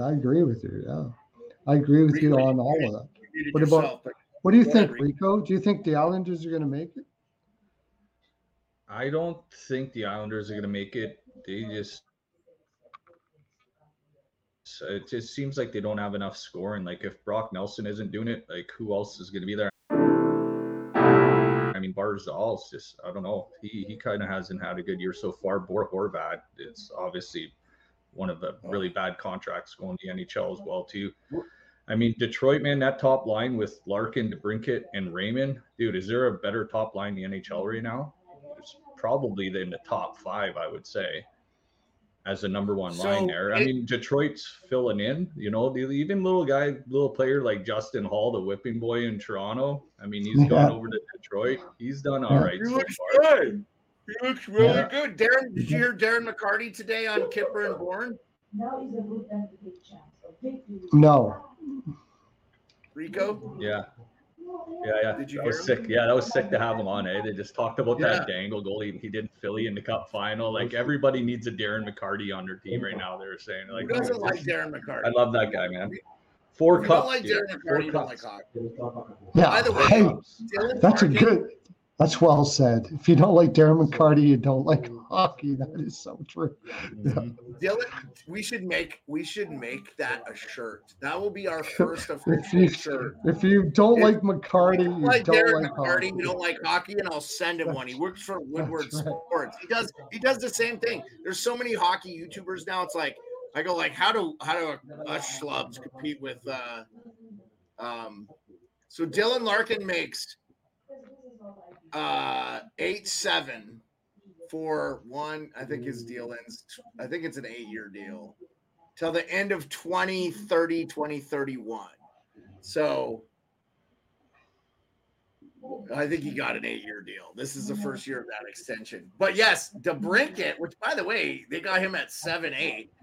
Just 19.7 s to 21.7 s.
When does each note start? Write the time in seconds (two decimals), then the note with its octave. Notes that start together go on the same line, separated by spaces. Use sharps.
19.90 C3 E3 A3 D4
20.94 C2 A#2 A3 E4 G4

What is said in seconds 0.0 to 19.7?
I agree with you. Yeah, I agree with Rico, you on all of that. What yourself, about what do you think, Rico? Do you think the Islanders are going to make it? I don't think the Islanders are going to make it. They just it just seems like they don't have enough scoring. Like if Brock Nelson isn't doing it, like who else is going to be there?